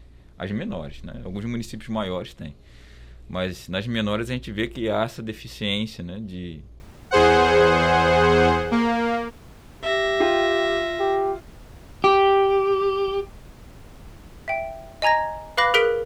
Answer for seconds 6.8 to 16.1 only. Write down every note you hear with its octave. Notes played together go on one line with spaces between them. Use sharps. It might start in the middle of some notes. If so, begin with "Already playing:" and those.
E2 G#4 C5 F#5
A#3
G4 E5 A#6
F4 G5
G4
G4
E5 G5
D#5 G#5 A#5 G#6 A#6
B4 F5 B5 D6 F#6 A#6
G#4 A#4 F#6 B6 D7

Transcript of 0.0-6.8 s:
as menores, né? Alguns municípios maiores têm. Mas nas menores a gente vê que há essa deficiência né, de,